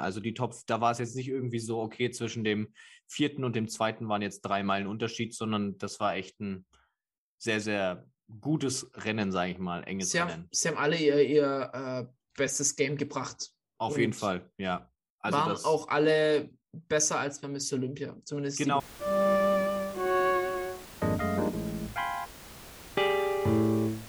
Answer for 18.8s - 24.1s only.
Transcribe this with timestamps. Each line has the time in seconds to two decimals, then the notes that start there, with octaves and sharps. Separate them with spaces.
19.03 G3 D5
19.97 F#4 C#5
21.02 G#1 F2 G#3 A#3 D4 D#5
21.19 F#2 G#3 A3 D#5 F5
21.37 F3 G3 G#3 A#3 D4 D#4
21.53 A1 A2 G#3
21.96 F5 G5 G#5 B5 C6
22.97 G4 G#4 D5
23.45 A2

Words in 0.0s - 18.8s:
Also die Top, da war es jetzt nicht irgendwie so, okay, zwischen dem vierten und dem zweiten waren jetzt drei Meilen Unterschied, sondern das war echt ein sehr, sehr gutes Rennen, sage ich mal, enges Sie haben, Rennen. sie haben alle ihr, ihr äh, bestes Game gebracht. Auf und jeden Fall, ja. Also waren auch alle besser als bei Mr. Olympia, zumindest Genau.